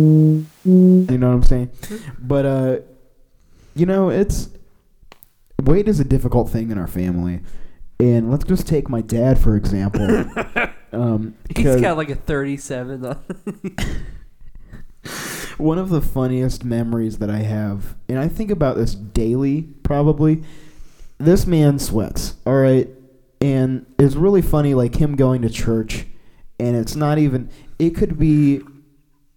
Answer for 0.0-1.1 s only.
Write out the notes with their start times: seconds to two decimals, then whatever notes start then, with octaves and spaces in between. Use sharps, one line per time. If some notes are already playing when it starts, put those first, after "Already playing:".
Already playing: D#3
0.66 F#3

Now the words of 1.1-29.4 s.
You know what I'm saying? But uh, you know, it's weight is a difficult thing in our family, and let's just take my dad for example. um, He's got like a 37 on. one of the funniest memories that I have, and I think about this daily, probably. This man sweats, all right, and it's really funny, like him going to church, and it's not even. It could be